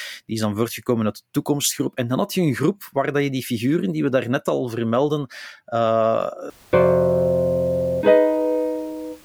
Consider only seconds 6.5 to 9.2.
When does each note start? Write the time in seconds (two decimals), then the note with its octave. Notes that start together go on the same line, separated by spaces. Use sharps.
6.73 F2 C3 F#4 C5 D5
8.03 D#4 G#4 B4 D#5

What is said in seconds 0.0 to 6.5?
Die is dan voortgekomen uit de toekomstgroep. En dan had je een groep waar dat je die figuren die we daarnet al vermelden, uh,